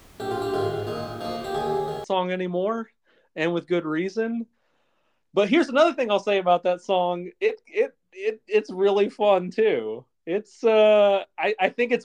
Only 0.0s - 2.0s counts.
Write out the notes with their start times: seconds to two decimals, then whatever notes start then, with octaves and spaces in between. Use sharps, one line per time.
0.20 A#1 G4
0.31 F4
0.42 G4
0.54 G#2 D#3 F4
0.87 A#2 D#4
1.21 F3 A#3 D#4
1.44 G4
1.55 D#2 G#4
1.88 D#3